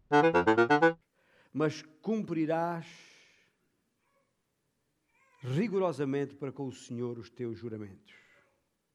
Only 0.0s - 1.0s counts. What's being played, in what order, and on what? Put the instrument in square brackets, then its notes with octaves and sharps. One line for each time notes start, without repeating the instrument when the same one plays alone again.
[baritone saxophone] D3
E3
F2
A2
A#2
D3
E3